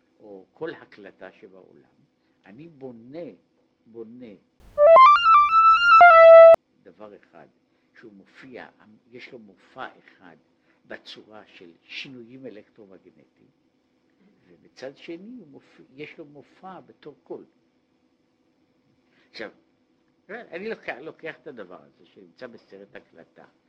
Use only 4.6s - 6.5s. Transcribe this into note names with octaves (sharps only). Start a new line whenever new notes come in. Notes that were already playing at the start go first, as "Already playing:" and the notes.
D5
E5
C6
D6
F6
E6
D6
E6
E6
F6
E6
F5
E5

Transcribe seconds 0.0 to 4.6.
או כל הקלטה שבעולם, אני בונה, בונה